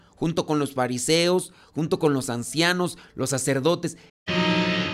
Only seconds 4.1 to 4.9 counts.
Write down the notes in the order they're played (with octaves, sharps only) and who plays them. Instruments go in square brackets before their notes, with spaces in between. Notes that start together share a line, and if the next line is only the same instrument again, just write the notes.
[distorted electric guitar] F2 D3 [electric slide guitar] F3 F#3 [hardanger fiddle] D#4 D#5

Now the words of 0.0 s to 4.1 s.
junto con los fariseos, junto con los ancianos, los sacerdotes.